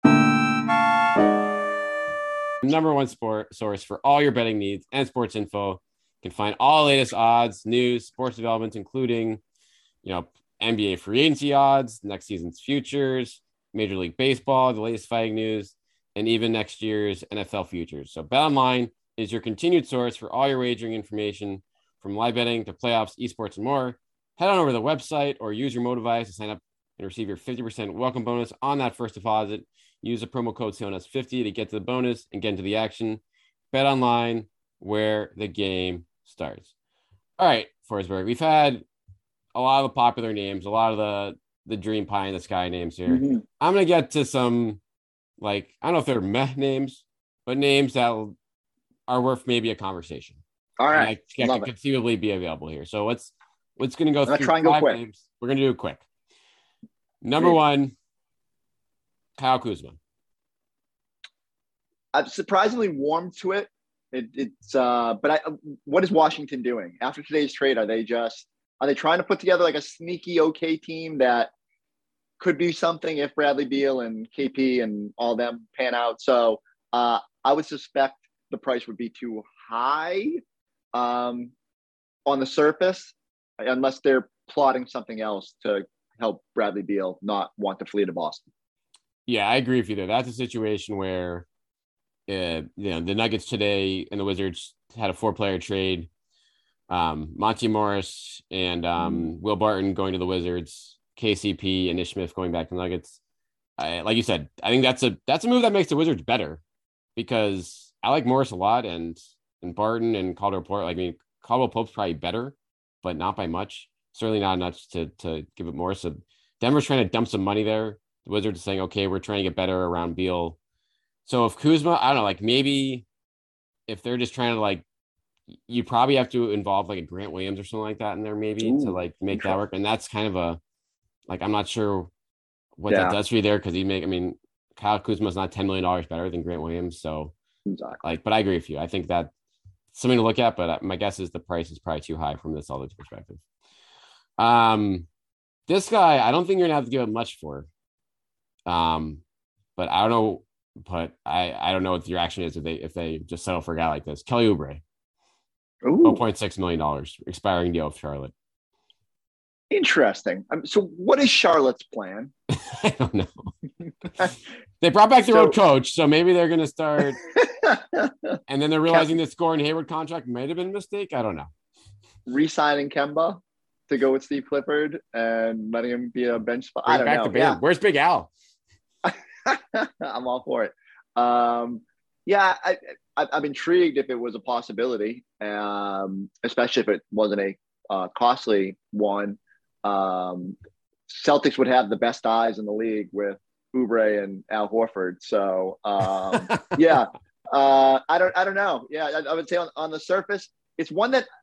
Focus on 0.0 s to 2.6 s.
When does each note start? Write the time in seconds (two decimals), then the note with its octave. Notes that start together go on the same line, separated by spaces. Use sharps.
0.04 A#2 D3 A3 G5 E6
0.68 F5 A5 C#6
1.16 G#3 D#4 D5 F#5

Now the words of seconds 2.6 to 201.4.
number one sport source for all your betting needs and sports info. You can find all latest odds, news, sports developments, including, you know, NBA free agency odds, next season's futures, Major League Baseball, the latest fighting news, and even next year's NFL futures. So Bet Online is your continued source for all your wagering information from live betting to playoffs, esports, and more. Head on over to the website or use your mobile device to sign up and receive your 50% welcome bonus on that first deposit. Use the promo code CLNS50 to get to the bonus and get into the action. Bet online where the game starts. All right, Forsberg, we've had a lot of the popular names, a lot of the the dream pie in the sky names here. Mm-hmm. I'm gonna get to some like I don't know if they're meh names, but names that are worth maybe a conversation. All And. I, I Love could it. conceivably be available here. So let's let's gonna go gonna through try and go five quick. names. We're gonna do it quick. Number one, Kyle Kuzma. I'm surprisingly warm to it. it it's uh, but I, what is Washington doing after today's trade? Are they just are they trying to put together like a sneaky okay team that could be something if Bradley Beal and KP and all them pan out? So uh, I would suspect the price would be too high um, on the surface, unless they're plotting something else to help Bradley Beal not want to flee to Boston. Yeah, I agree with you there. That's a situation where, uh, you know, the Nuggets today and the Wizards had a four-player trade. Um, Monte Morris and um, Will Barton going to the Wizards, KCP and Ish Smith going back to the Nuggets. I, like you said, I think that's a that's a move that makes the Wizards better because I like Morris a lot and and Barton and Caldwell Pope. Like, I mean, Caldwell Pope's probably better, but not by much. Certainly not enough to to give it more. So Denver's trying to dump some money there. The Wizards are saying, okay, we're trying to get better around Beal. So if Kuzma, I don't know, like maybe if they're just trying to like, you probably have to involve like a Grant Williams or something like that in there, maybe to like make that work. And that's kind of a like I'm not sure what Yeah. that does for you there because he make. I mean, Kyle Kuzma is not ten million dollars better than Grant Williams, so Exactly. like, but I agree with you. I think that something to look at, but uh, my guess is the price is probably too high from this Celtics perspective. Um, this guy, I don't think you're gonna have to give it much for. Um, but I don't know, but I I don't know what the reaction is if they if they just settle for a guy like this. Kelly Oubre, Ooh. 0.6 million dollars, expiring deal of Charlotte. Interesting. Um, so, what is Charlotte's plan? I don't know. They brought back their own So- coach, so maybe they're gonna start, and then they're realizing this Gordon Hayward contract might have been a mistake. I don't know. Re-signing Kemba to go with Steve Clifford and letting him be a bench spot. I don't back know. the band. Where's Big Al? I'm all for it. Um, yeah, I, I, I'm intrigued if it was a possibility, um, especially if it wasn't a uh, costly one. Um, Celtics would have the best eyes in the league with Oubre and Al Horford. So um, yeah, uh, I don't, I don't know. Yeah, I, I would say on, on the surface, it's one that